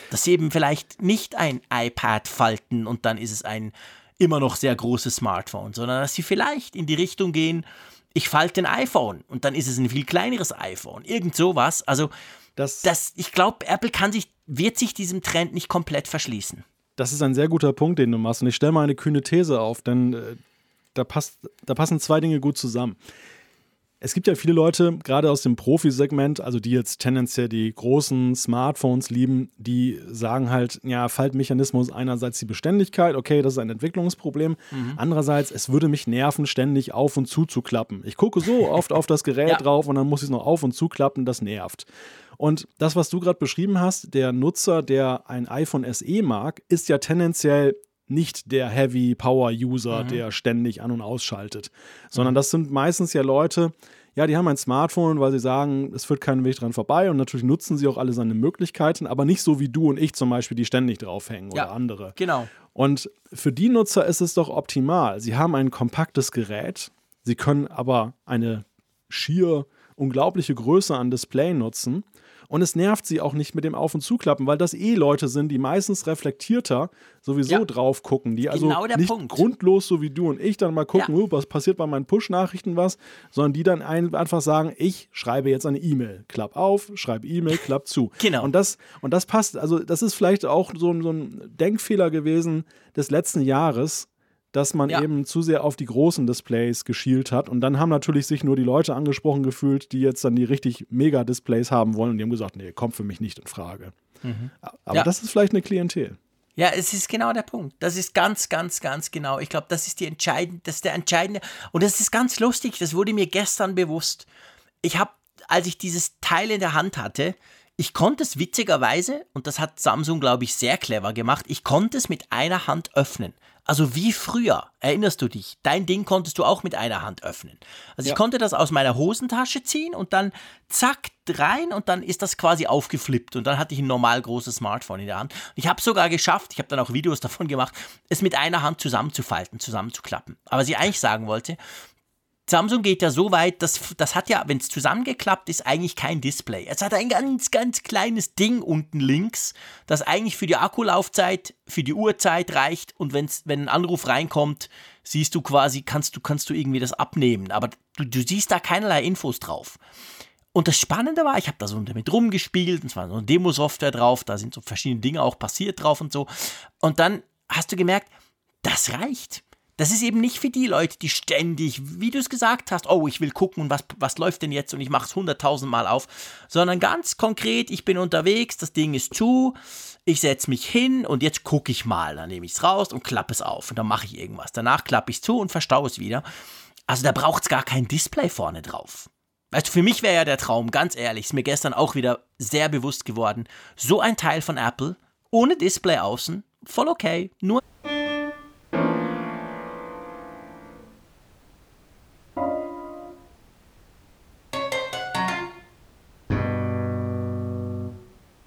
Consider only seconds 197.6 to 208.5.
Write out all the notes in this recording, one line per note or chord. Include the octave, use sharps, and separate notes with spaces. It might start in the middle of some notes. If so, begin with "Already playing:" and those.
D4
E3 F3 A3 A#3 C#4 D4
C#4 D4 F4 D#5 F5 B5
C#5
C5
F#5
F#3
F4
G2 B2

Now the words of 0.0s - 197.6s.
Dass sie eben vielleicht nicht ein iPad falten und dann ist es ein immer noch sehr großes Smartphone, sondern dass sie vielleicht in die Richtung gehen, ich falte ein iPhone und dann ist es ein viel kleineres iPhone. Irgend sowas. Also, das, das ich glaube, Apple kann sich wird sich diesem Trend nicht komplett verschließen. Das ist ein sehr guter Punkt, den du machst. Und ich stelle mal eine kühne These auf, denn äh, da, passt, da passen zwei Dinge gut zusammen. Es gibt ja viele Leute, gerade aus dem Profi-Segment, also die jetzt tendenziell die großen Smartphones lieben, die sagen halt, ja, Faltmechanismus einerseits die Beständigkeit, okay, das ist ein Entwicklungsproblem. Mhm. Andererseits, es würde mich nerven, ständig auf und zu zu klappen. Ich gucke so oft auf das Gerät ja. drauf und dann muss ich es noch auf und zu klappen, das nervt. Und das, was du gerade beschrieben hast, der Nutzer, der ein iPhone SE mag, ist ja tendenziell nicht der Heavy Power User, mhm. der ständig an und ausschaltet, sondern das sind meistens ja Leute, ja, die haben ein Smartphone, weil sie sagen, es führt keinen Weg dran vorbei und natürlich nutzen sie auch alle seine Möglichkeiten, aber nicht so wie du und ich zum Beispiel, die ständig draufhängen ja, oder andere. Genau. Und für die Nutzer ist es doch optimal. Sie haben ein kompaktes Gerät, sie können aber eine schier unglaubliche Größe an Display nutzen und es nervt sie auch nicht mit dem Auf- und Zuklappen, weil das eh Leute sind, die meistens reflektierter sowieso ja. drauf gucken, die also genau nicht Punkt. grundlos, so wie du und ich, dann mal gucken, ja. was passiert bei meinen Push-Nachrichten was, sondern die dann ein, einfach sagen, ich schreibe jetzt eine E-Mail, klapp auf, schreibe E-Mail, klapp zu. Genau. Und das, und das passt, also das ist vielleicht auch so, so ein Denkfehler gewesen des letzten Jahres, dass man Ja. eben zu sehr auf die großen Displays geschielt hat. Und dann haben natürlich sich nur die Leute angesprochen gefühlt, die jetzt dann die richtig Mega-Displays haben wollen. Und die haben gesagt, nee, kommt für mich nicht in Frage. Aber Mhm. Ja. das ist vielleicht eine Klientel. Ja, es ist genau der Punkt. Das ist ganz, ganz, ganz genau. Ich glaube, das ist die entscheidende, das ist der entscheidende. Und das ist ganz lustig. Das wurde mir gestern bewusst. Ich habe, als ich dieses Teil in der Hand hatte, ich konnte es witzigerweise, und das hat Samsung, glaube ich, sehr clever gemacht, ich konnte es mit einer Hand öffnen. Also wie früher, erinnerst du dich? Dein Ding konntest du auch mit einer Hand öffnen. Also Ja. ich konnte das aus meiner Hosentasche ziehen und dann zack rein und dann ist das quasi aufgeflippt und dann hatte ich ein normal großes Smartphone in der Hand. Und ich habe sogar geschafft, ich habe dann auch Videos davon gemacht, es mit einer Hand zusammenzufalten, zusammenzuklappen. Aber was ich eigentlich sagen wollte, Samsung geht ja so weit, dass das hat ja, wenn es zusammengeklappt ist, eigentlich kein Display. Es hat ein ganz, ganz kleines Ding unten links, das eigentlich für die Akkulaufzeit, für die Uhrzeit reicht und wenn's, wenn ein Anruf reinkommt, siehst du quasi, kannst du, kannst du irgendwie das abnehmen. Aber du, du siehst da keinerlei Infos drauf. Und das Spannende war, ich habe da so damit rumgespielt, und es war so eine Demo-Software drauf, da sind so verschiedene Dinge auch passiert drauf und so. Und dann hast du gemerkt, das reicht. Das ist eben nicht für die Leute, die ständig, wie du es gesagt hast, oh, ich will gucken, was, was läuft denn jetzt und ich mache es hunderttausend Mal auf, sondern ganz konkret, ich bin unterwegs, das Ding ist zu, ich setze mich hin und jetzt gucke ich mal. Dann nehme ich es raus und klappe es auf und dann mache ich irgendwas. Danach klappe ich es zu und verstaue es wieder. Also da braucht es gar kein Display vorne drauf. Weißt du, für mich wäre ja der Traum, ganz ehrlich, ist mir gestern auch wieder sehr bewusst geworden, so ein Teil von Apple, ohne Display außen, voll okay, nur